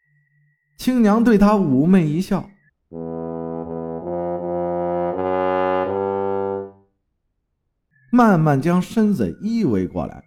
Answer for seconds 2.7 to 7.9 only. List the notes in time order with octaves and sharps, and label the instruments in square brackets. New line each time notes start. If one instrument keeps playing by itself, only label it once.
[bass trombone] E2
E2
F2
F2
F#2
G2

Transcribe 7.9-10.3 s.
慢慢将身子依偎过来。